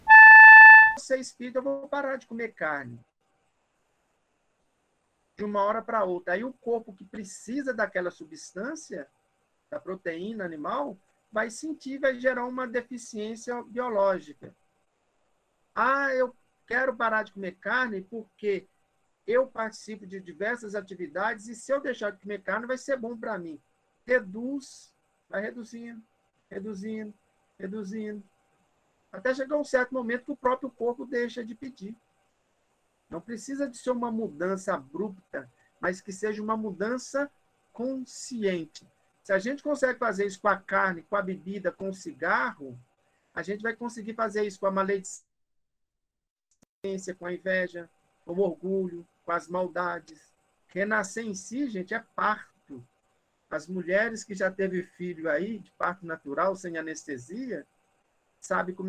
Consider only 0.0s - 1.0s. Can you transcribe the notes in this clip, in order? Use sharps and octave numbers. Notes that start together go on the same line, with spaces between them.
A5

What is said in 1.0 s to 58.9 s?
ser espírita, eu vou parar de comer carne. De uma hora para outra. Aí o corpo que precisa daquela substância, da proteína animal, vai sentir, vai gerar uma deficiência biológica. Ah, eu quero parar de comer carne porque eu participo de diversas atividades e se eu deixar de comer carne vai ser bom para mim. Reduz, vai reduzindo, reduzindo, reduzindo, até chegar um certo momento que o próprio corpo deixa de pedir. Não precisa de ser uma mudança abrupta, mas que seja uma mudança consciente. Se a gente consegue fazer isso com a carne, com a bebida, com o cigarro, a gente vai conseguir fazer isso com a maledicência, com a inveja, com o orgulho, com as maldades. Renascer em si, gente, é parto. As mulheres que já teve filho aí, de parto natural, sem anestesia, sabe como